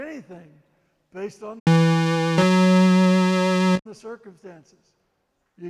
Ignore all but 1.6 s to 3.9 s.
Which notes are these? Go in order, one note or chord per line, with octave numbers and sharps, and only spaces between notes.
E3
F#3